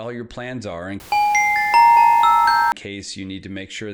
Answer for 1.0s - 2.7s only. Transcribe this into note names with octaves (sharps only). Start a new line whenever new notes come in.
G#5
C7
A6
A#5
A5
E6
G6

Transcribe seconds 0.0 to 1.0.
all your plans are in